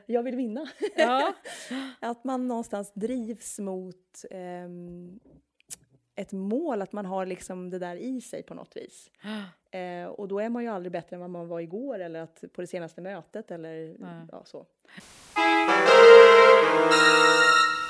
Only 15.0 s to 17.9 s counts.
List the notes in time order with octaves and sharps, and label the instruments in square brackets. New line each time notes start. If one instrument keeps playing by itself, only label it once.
[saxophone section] E4 G#4
E3 F#3 G3
[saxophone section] G#3 A3 [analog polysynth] A#4 C5
[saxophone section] D#3 E3
[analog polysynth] E6 F6 A#6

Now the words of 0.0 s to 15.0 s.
Jag vill vinna. Ja. att man någonstans drivs mot ehm, ett mål, att man har liksom det där i sig på något vis. Eh, och då är man ju aldrig bättre än vad man var igår eller att, på det senaste mötet eller Nej. ja, så.